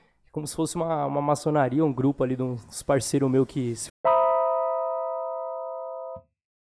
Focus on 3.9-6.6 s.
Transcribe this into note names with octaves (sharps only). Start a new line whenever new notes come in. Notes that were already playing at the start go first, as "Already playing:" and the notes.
C5 E5 A#5 B5 D#6